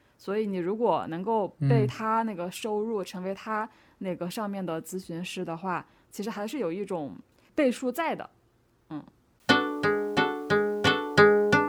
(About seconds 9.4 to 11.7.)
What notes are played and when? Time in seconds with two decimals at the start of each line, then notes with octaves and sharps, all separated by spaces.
9.49 D4 F#4 A4
9.83 G#3
10.17 D4 F#4 A4
10.50 G#3
10.84 D4 F#4 A4
11.17 G#3
11.52 D4